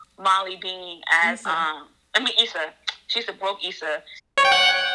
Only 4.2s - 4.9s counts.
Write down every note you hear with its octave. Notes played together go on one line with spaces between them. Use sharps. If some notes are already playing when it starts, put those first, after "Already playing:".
C#5
G5
F#5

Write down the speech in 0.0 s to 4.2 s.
Molly being as Issa. um. I mean, Issa. She's a broke Issa,